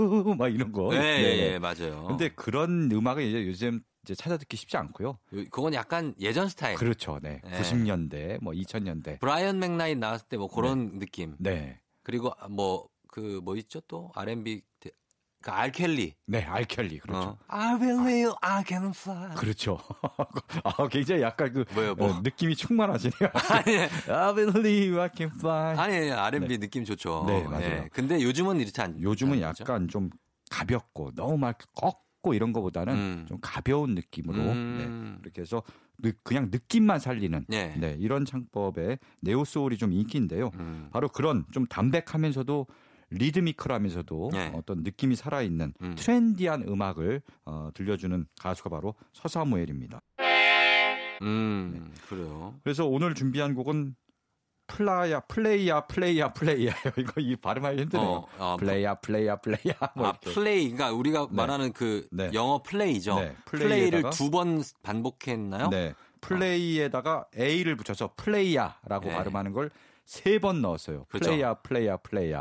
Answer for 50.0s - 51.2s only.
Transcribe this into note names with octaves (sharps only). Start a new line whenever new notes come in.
G#3 C4 F4